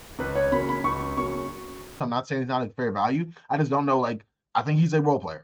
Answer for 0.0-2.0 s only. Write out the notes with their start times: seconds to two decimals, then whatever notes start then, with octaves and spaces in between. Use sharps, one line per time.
0.19 C#2 B4
0.36 C#5
0.52 C#3 F#3 A#3 B5
0.69 B5
0.84 C#2 C#6
1.17 C#3 F#3 A#3 C#6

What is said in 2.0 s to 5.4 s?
I'm not saying it's not a fair value. I just don't know. Like I think he's a role player.